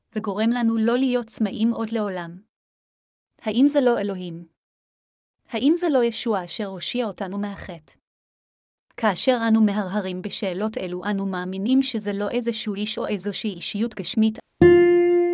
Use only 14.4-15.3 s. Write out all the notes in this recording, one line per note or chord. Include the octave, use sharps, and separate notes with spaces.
F4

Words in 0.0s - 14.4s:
וגורם לנו לא להיות צמאים עוד לעולם. האם זה לא אלוהים? האם זה לא ישוע אשר הושיע אותנו מהחטא? כאשר אנו מהרהרים בשאלות אלו, אנו מאמינים שזה לא איזשהו איש או איזושהי אישיות גשמית